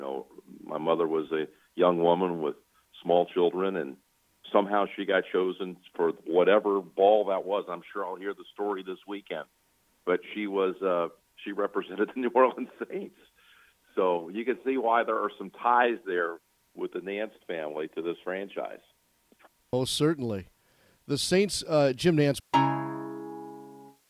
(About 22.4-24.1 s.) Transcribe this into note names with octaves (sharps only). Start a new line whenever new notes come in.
C#3 G#3 E4 G#5 A#5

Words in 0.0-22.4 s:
know, my mother was a young woman with small children, and somehow she got chosen for whatever ball that was. I'm sure I'll hear the story this weekend. But she was, uh, she represented the New Orleans Saints. So you can see why there are some ties there with the Nantz family to this franchise. Most certainly. The Saints, uh, Jim Nantz